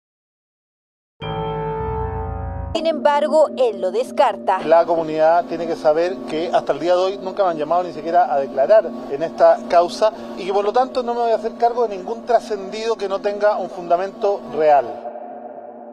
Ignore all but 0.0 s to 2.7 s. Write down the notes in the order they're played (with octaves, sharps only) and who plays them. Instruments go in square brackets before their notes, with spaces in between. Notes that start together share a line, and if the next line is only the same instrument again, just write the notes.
[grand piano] A1 D7 G7 [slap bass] D#3 [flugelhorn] A4
[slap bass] B1 F2 A#2